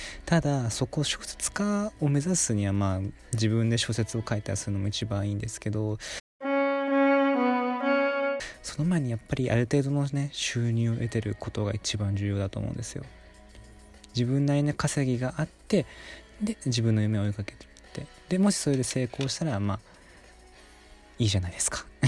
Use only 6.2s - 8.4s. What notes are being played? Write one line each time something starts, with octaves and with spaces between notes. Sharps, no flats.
C#4
C#4
B3
C#4